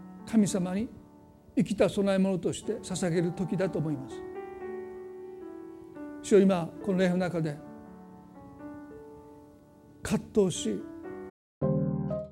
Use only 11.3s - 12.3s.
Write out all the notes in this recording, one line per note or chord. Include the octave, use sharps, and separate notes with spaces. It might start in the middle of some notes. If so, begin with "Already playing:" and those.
D#2 C#3 G3 C5
D#5